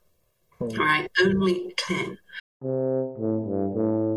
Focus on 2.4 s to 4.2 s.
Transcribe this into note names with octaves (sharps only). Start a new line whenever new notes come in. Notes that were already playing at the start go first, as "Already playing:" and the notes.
C3
A2
G2
A2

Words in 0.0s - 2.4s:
Mm. Right, only 10.